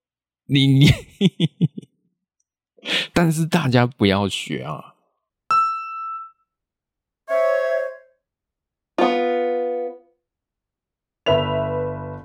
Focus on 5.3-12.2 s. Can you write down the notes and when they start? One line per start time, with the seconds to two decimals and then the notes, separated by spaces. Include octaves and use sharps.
5.51 E6
7.29 C5 C#5 E5
8.98 B3 F4
11.26 G1 B4 E5 F7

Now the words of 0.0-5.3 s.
你你，但是大家不要学啊。